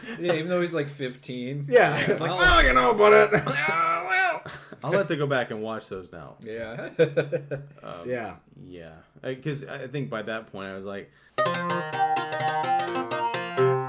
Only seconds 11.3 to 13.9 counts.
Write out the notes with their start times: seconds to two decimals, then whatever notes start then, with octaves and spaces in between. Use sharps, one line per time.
11.38 D#5
11.46 F3
11.54 C5
11.70 D#3
11.93 D#3 G4
12.16 D#3 F4
12.32 D#4
12.40 D#3
12.48 D#4
12.63 F3 C4
12.79 D#4
12.87 A#2
12.95 C4
13.11 A#3 D#4
13.34 F3
13.57 C3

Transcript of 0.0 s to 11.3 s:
yeah, even though he's like 15. Yeah, like, well, you know, butthead. well. I'll have to go back and watch those now. Yeah. Um, yeah, yeah, because I think by that point I was like,